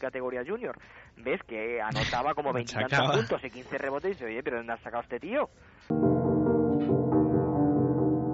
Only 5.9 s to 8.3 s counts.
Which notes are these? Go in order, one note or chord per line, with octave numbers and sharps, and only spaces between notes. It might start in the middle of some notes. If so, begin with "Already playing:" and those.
Already playing: F1 D#3 A#3
F1
D#2
A#3
D3
F1
D#2
F1
D3
F1
D#2